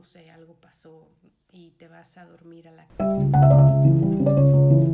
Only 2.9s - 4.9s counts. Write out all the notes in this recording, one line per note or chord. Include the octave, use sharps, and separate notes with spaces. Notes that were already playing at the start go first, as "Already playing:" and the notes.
G3 E5
C#2
C#2 F#5
E5
C#2 D5
E5
C#2
E3
G3
C#3
D5
C#2 C#5
C#2
E3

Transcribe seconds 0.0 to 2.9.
sé, algo pasó y te vas a dormir a la